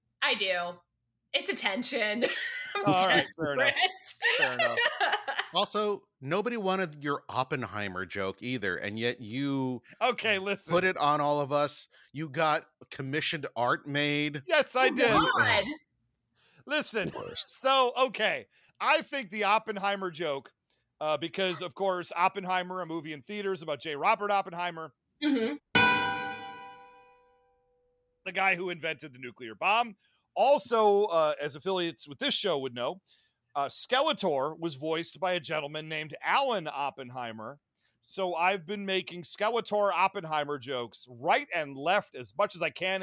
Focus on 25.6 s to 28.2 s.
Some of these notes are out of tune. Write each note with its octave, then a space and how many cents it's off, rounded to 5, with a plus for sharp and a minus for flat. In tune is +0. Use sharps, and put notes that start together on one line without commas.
B4 +0 G5 +0